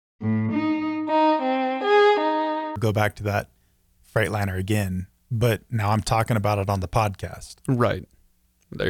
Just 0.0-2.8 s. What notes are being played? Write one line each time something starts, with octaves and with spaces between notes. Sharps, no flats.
A2
D#4
D#4
C4
G#4
D#4